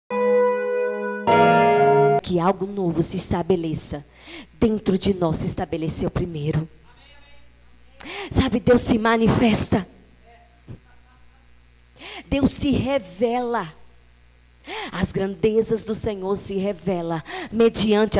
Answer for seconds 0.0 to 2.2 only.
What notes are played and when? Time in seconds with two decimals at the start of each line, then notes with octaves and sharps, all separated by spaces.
0.10 G#3 B4
1.27 E3 G#3 A#3 G#4 D5 F5 A#5
1.77 D3 F5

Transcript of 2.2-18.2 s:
que algo novo se estabeleça, dentro de nós se estabeleceu primeiro. Sabe, Deus se manifesta. Deus se revela. As grandezas do Senhor se revela mediante